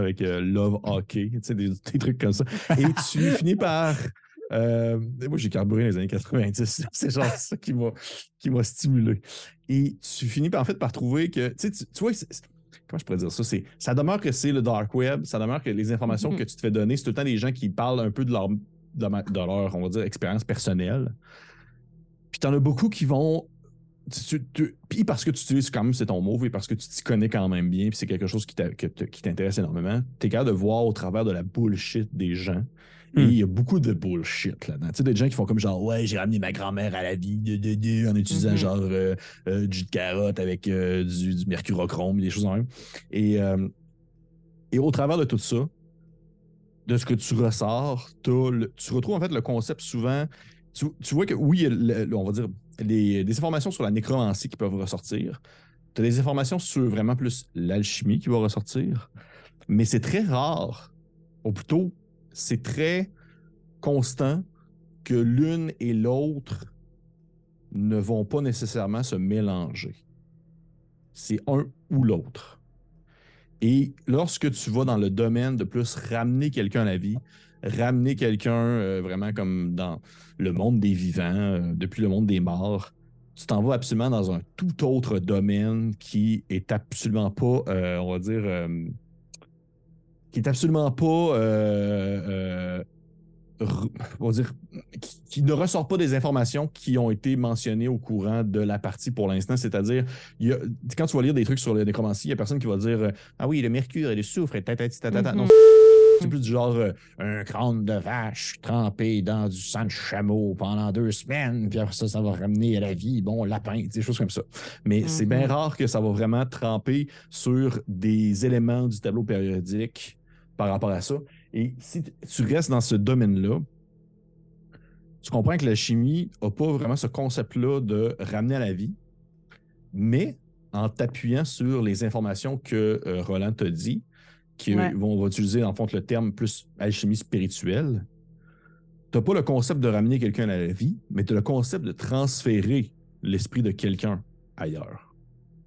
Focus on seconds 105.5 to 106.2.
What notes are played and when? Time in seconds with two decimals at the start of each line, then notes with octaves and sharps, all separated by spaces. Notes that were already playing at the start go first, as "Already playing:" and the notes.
Already playing: A4